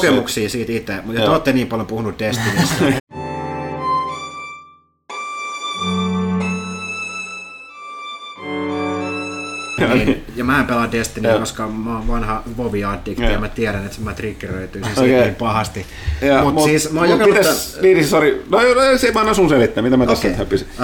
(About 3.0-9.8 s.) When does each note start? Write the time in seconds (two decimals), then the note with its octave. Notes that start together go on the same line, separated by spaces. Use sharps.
3.13 E2 D3 G3 C4 A5
3.79 C6
4.12 D6
5.10 D6
5.77 F#2 F#3 A3
6.42 E6
7.74 D6
8.39 G2 D3 F#3 C6
8.72 D6
9.05 E6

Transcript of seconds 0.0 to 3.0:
kokemuksia siitä itse, mutta te olette niin paljon puhunut Destinystä,